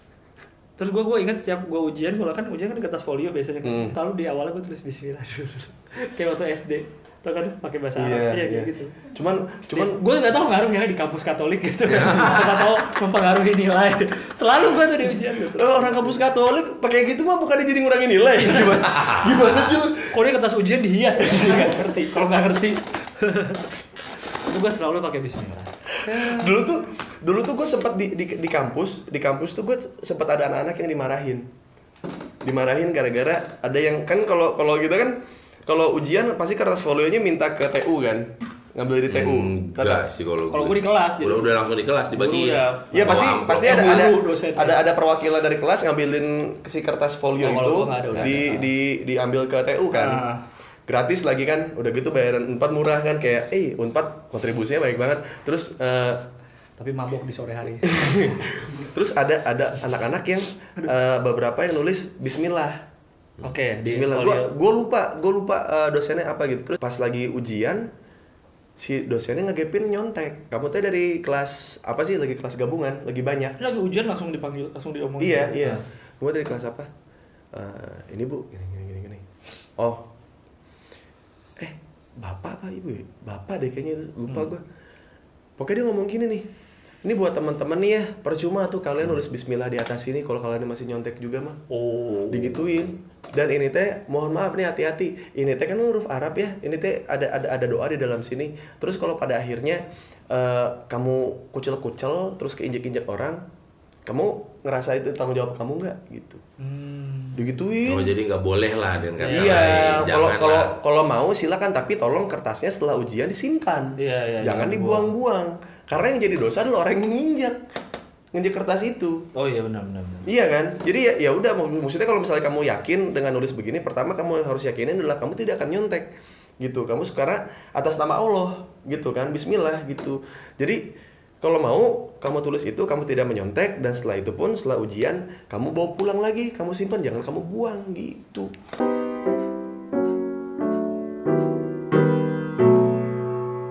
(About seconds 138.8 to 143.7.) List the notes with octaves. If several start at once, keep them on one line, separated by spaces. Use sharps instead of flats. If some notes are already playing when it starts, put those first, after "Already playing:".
Already playing: B3 D#4 G4 C5
G3 C4 E4
F#3 A#3 C#4 F#4
F#3 A3 D4
D#3 F#3 B3 E4 G4
D#3 G3 B3
B2 F#3 A3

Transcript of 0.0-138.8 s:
terus gue gue ingat setiap gue ujian kalau kan ujian kan di kertas folio biasanya kan Hmm. lalu di awalnya gue tulis Bismillah dulu kayak waktu SD tau kan? Pakai bahasa Arab Iya, iya, kayak iya. gitu. Cuman cuman gue nggak tahu ngaruhnya di kampus Katolik gitu. Siapa tahu mempengaruhi nilai. Selalu gue tuh di ujian gitu. Eh, orang kampus Katolik pakai gitu mah bukannya jadi ngurangin nilai. Gimana? Gimana sih lu? kok dia kertas ujian dihias ya Dia nggak ngerti. Kalau nggak ngerti. Itu gue selalu pakai Bismillah. Dulu tuh dulu tuh gue sempat di, di di kampus di kampus tuh gue sempat ada anak-anak yang dimarahin. Dimarahin gara-gara ada yang kan kalau kalau gitu kan kalau ujian pasti kertas folionya minta ke TU kan ngambil dari TU Enggak sih kalau Kalau gue di kelas, Udah jadi. udah langsung di kelas dibagi. Ya. Iya pasti amplop. pasti ada ada ada ada perwakilan dari kelas ngambilin si kertas folio Oh, kalau itu ada, udah di ada. di diambil ke TU kan. Ah. Gratis lagi kan. Udah gitu bayaran Unpad murah kan kayak eh Unpad kontribusinya baik banget. Terus eh, tapi mabok di sore hari terus ada ada anak-anak yang eh, beberapa yang nulis bismillah. Oke di Bismillah. Gua gua lupa, gua lupa eh, dosennya apa gitu. Terus pas lagi ujian si dosennya ngegepin nyontek. Kamu teh dari kelas apa sih? Lagi kelas gabungan, lagi banyak. Ini lagi ujian langsung dipanggil langsung diomongin Iya, iya. Kamu dari kelas apa? "Eh, ini bu, gini, gini, gini, gini. Oh, eh, bapak apa ibu ya? Bapak deh kayaknya lupa gua. Pokoknya dia ngomong gini nih. Ini buat teman-teman nih ya, percuma tuh kalian nulis Bismillah di atas sini kalau kalian masih nyontek juga mah. oh Digituin. Dan ini teh, mohon maaf nih hati-hati. Ini teh kan huruf Arab ya. Ini teh ada ada ada doa di dalam sini. Terus kalau pada akhirnya eh, kamu kucel-kucel, terus keinjek-injek orang, kamu ngerasa itu tanggung jawab kamu nggak gitu. hmm. Digituin. Oh jadi nggak boleh lah dan kata Iya, kalau kalau kalau mau silakan tapi tolong kertasnya setelah ujian disimpan. Iya, iya, Jangan jangan dibuang-buang. Karena yang jadi dosa adalah orang yang nginjak. Nginjek kertas itu. oh iya benar benar, benar. Iya kan? Jadi ya ya udah mak- maksudnya kalau misalnya kamu yakin dengan nulis begini, pertama kamu harus yakinin adalah kamu tidak akan nyontek. Gitu. Kamu karena atas nama Allah gitu kan. Bismillah gitu. Jadi kalau mau kamu tulis itu kamu tidak menyontek dan setelah itu pun setelah ujian kamu bawa pulang lagi, kamu simpan jangan kamu buang gitu.